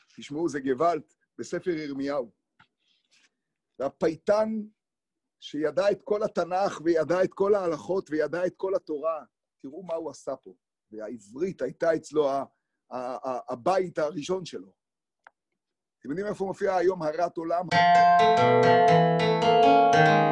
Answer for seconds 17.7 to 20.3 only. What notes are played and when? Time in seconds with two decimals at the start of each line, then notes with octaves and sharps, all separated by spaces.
17.71 F3
17.95 C5
18.19 A3
18.37 B2
18.63 F3
18.88 E3
19.19 A3
19.42 A#3
19.63 C#4
19.93 D#3
20.05 G#3